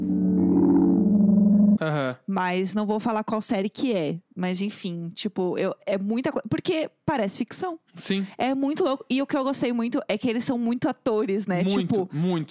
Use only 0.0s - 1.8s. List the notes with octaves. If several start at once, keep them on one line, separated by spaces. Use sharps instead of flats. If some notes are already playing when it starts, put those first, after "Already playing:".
Already playing: F#3 A3 B3 D4
F#3 A3
F#3 A3
C#4 E4
D4 F#4
C#4 E4
F#3 A3
G#3
G#3
F#3
G#3
G#3 B3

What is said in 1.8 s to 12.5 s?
Aham. Mas não vou falar qual série que é. Mas enfim, tipo, eu, é muita coisa. Porque parece ficção. Sim. É muito louco. E o que eu gostei muito é que eles são muito atores, né? muito, Tipo, muito.